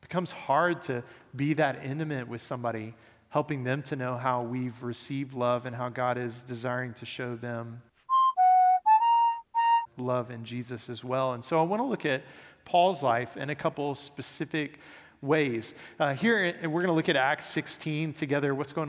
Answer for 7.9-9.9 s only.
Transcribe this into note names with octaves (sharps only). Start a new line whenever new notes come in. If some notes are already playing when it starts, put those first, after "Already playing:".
C6
F#5
A5
A#5
A#5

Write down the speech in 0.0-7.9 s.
becomes hard to be that intimate with somebody helping them to know how we've received love and how God is desiring to show them